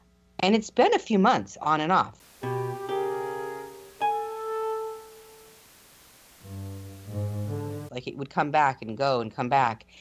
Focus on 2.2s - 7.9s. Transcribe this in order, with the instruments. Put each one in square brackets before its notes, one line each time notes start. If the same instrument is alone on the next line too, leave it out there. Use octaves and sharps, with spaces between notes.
[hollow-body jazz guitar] B2 [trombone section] G4
[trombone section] C#3 G#4 A#4 [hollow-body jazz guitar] G4
[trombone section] A4 [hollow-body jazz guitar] G#5
[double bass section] G2
G#2
D3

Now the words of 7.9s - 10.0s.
Like it would come back and go and come back.